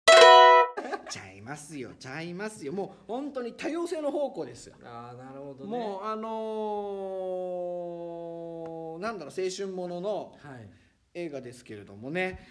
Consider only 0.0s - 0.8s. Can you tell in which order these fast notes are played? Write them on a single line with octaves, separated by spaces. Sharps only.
E5 F#4 C5 B4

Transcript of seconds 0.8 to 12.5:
ちゃいますよちゃいますよ。もう本当に多様性の方向ですよ。ああなるほどね。もうあのーなんだろう青春もののはい映画ですけれどもね。